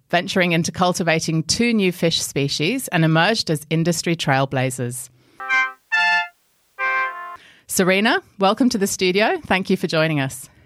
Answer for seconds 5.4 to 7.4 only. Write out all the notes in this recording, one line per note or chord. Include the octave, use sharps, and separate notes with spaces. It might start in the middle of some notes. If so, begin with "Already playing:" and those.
Already playing: C4 G4
G5 C6
F5 A5
A3 F4 G4 C5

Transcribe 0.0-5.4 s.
venturing into cultivating two new fish species and emerged as industry trailblazers.